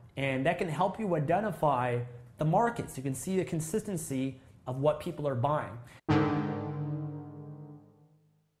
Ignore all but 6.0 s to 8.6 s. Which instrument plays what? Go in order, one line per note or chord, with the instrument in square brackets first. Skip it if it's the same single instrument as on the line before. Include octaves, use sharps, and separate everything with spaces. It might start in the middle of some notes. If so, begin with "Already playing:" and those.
[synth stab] G#2 D3 D#3